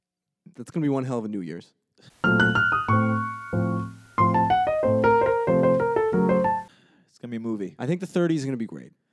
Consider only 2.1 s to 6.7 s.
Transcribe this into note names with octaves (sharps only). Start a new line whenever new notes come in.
A#2 F#3 A3 C4 F6
F#6
F6
D#6
A2 A3 C4 C#6
A2 F3 C4
A2 F3 C4 C6
A5
F#5
D#5
A2 A3 C4 C5
A#4
C5
A#4
C3 F3 A3 C4 C5
C5
A#4
A4
C#3 F#3 A3 A#4
C5
A5